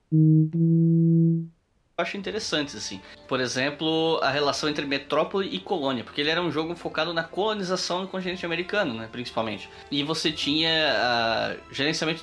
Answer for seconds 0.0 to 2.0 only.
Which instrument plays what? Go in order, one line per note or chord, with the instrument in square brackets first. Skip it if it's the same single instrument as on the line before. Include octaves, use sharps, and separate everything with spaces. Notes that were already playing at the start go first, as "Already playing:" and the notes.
[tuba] D#3
E3